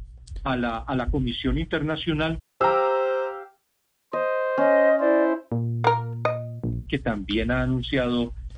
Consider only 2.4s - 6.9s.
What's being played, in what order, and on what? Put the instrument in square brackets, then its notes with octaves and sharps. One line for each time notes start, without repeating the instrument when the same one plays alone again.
[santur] G4 F5 G5 [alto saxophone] C5 [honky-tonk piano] A#5 E6
[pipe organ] C5 [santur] D#5
[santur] C#4 [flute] D#5
[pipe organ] E4 C5 [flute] D5
[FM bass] A#2
[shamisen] A#3 A#4
D#5
[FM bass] A#1